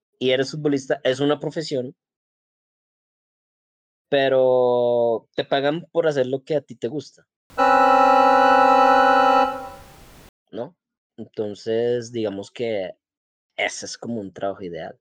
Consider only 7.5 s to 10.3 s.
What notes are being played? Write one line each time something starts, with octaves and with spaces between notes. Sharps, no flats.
C4 C#4 B4 E6 F#6